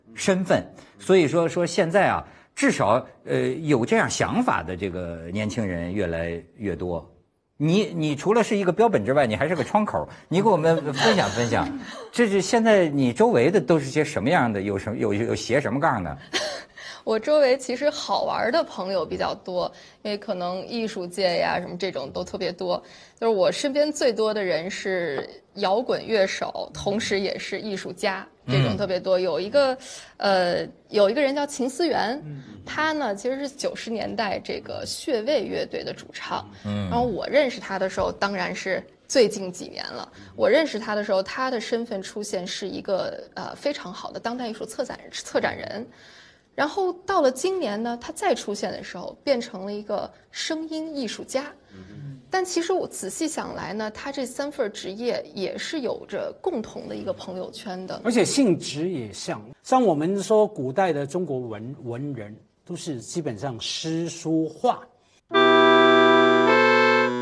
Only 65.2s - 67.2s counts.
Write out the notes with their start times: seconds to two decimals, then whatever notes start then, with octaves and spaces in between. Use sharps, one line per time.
65.33 B2 E4 G4
66.46 A4 C5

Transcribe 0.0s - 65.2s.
身份，所以说说现在啊，至少呃有这样想法的这个年轻人越来越多。你你除了是一个标本之外，你还是个窗口。你给我们分享分享，这是现在你周围的都是些什么样的？有什么有有斜什么杠的？我周围其实好玩的朋友比较多，因为可能艺术界呀什么这种都特别多。就是我身边最多的人是摇滚乐手，同时也是艺术家，这种特别多。有一个，呃，有一个人叫秦思源，他呢其实是九十年代这个穴位乐队的主唱。然后我认识他的时候，当然是。最近几年了，我认识他的时候，他的身份出现是一个呃非常好的当代艺术策展策展人，然后到了今年呢，他再出现的时候，变成了一个声音艺术家。但其实我仔细想来呢，他这三份职业也是有着共同的一个朋友圈的，而且性质也像。像我们说古代的中国文文人，都是基本上诗书画，